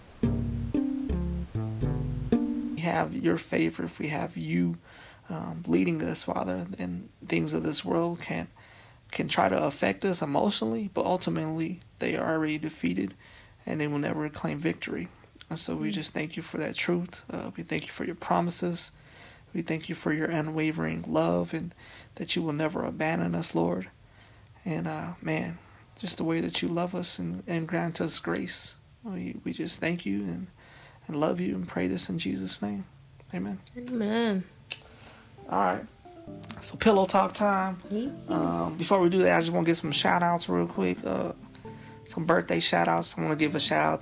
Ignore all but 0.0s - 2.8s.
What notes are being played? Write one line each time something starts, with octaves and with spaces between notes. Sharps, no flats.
A#1 G2 C3 A#3
C4 D4
C#2 F3
A2
G#1 B2 D3
A#3 B3 D4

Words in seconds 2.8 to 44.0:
have your favor, if we have you um, leading us, Father, then things of this world can can try to affect us emotionally, but ultimately they are already defeated, and they will never claim victory. And so we just thank you for that truth. Uh, we thank you for your promises. We thank you for your unwavering love and that you will never abandon us, Lord. And uh, man, just the way that you love us and, and grant us grace. We, we just thank you and, and love you and pray this in Jesus' name. Amen. Amen. All right. So pillow talk time. Um, before we do that, I just want to give some shout outs real quick. Uh, some birthday shout outs. I want to give a shout out